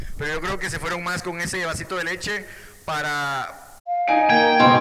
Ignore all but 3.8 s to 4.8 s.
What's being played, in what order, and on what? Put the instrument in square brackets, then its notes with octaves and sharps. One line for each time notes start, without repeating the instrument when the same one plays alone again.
[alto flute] F5
[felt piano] D#4 G#5 D7
[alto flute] A#3 [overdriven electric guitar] G5 [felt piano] G#6
[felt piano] F#1 [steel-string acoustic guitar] G#2 B2 G#5 [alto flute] C6